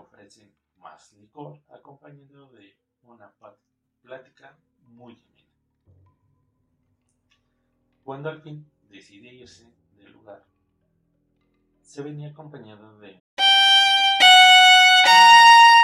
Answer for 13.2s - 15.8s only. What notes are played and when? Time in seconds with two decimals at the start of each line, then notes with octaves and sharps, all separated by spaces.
13.39 G5
14.20 F#5
15.06 A#5